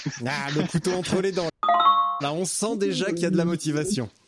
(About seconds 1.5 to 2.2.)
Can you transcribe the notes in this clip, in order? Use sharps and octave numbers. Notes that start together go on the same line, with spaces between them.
D#6
F5
C6
E6
C#6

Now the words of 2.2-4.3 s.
Là, on sent déjà qu'il y a de la motivation.